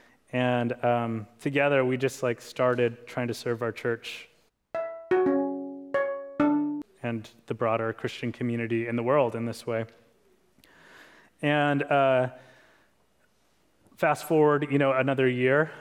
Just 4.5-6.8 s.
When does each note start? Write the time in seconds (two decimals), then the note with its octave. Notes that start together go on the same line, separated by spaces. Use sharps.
4.75 E5
5.11 F#4
5.26 C#4
5.94 C#5
6.40 D4